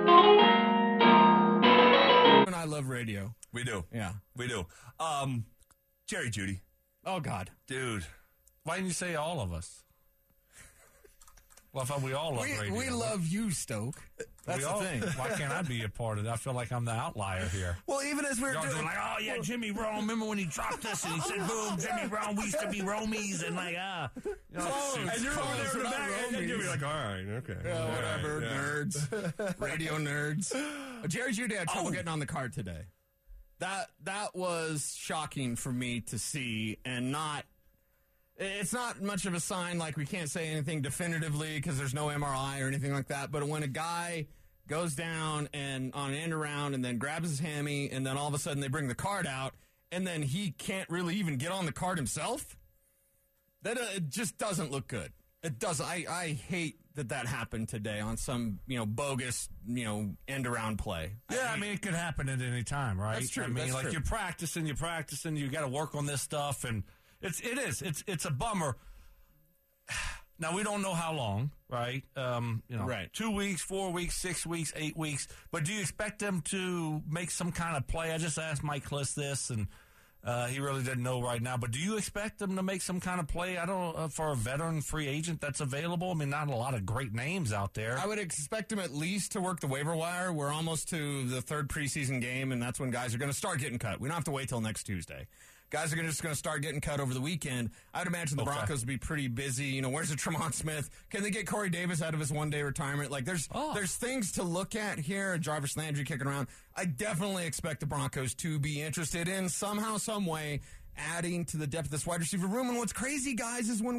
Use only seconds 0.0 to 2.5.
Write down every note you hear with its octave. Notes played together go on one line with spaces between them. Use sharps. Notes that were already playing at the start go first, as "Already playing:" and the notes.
Already playing: F2 F3 G#3
F4
F#4
G#4
G#2 F#3 A#3 A#4
G#2 F3 A#3 A#4
A#2 F#3 A#3 B4
B4
C#5
B4
C#3 F3 G#3 A#4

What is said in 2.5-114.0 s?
and I love radio. We do, Yeah. we do. Um, Jerry Jeudy, Oh God. dude, Why didn't you say all of us? Well, I thought we all love We, radio. we love you, Stoke. That's We the all- thing. Why can't I be a part of that? I feel like I'm the outlier here. Well, even as we were Y'all doing, doing like, oh yeah, Jimmy Rome. Remember when he dropped this and he said, boom, Jimmy Rome. We used to be Romies and like, ah. You know, Close. shoot. And you're over there in the back, and Jimmy's like, all right, okay, Yeah, whatever, nerds, radio nerds. Uh, Jerry Jeudy had trouble Oh. getting on the card today. That that was shocking for me to see, and not. It's not much of a sign. Like we can't say anything definitively because there's no MRI or anything like that. But when a guy goes down and on an end around and then grabs his hammy, and then all of a sudden they bring the card out, and then he can't really even get on the card himself. That uh, it just doesn't look good. It does. I, I hate that that happened today on some you know bogus you know end around play. Yeah, I mean, it could happen at any time, right? That's true, I mean, that's like true. you're practicing, you're practicing, you got to work on this stuff, and it's it is it's it's a bummer. Now we don't know how long, right? Um, you know, Right. Two weeks, four weeks, six weeks, eight weeks. But do you expect them to make some kind of play? I just asked Mike Klis this, and uh, he really didn't know right now. But do you expect them to make some kind of play? I don't uh, for a veteran free agent that's available. I mean, not a lot of great names out there. I would expect them at least to work the waiver wire. We're almost to the third preseason game, and that's when guys are going to start getting cut. We don't have to wait till next Tuesday. Guys are gonna, just going to start getting cut over the weekend. I'd imagine the Okay. Broncos would be pretty busy. You know, where's the Tremont Smith? Can they get Corey Davis out of his one day retirement? Like, there's Oh. there's things to look at here. Jarvis Landry kicking around. I definitely expect the Broncos to be interested in somehow, some way, adding to the depth of this wide receiver room. And what's crazy, guys, is when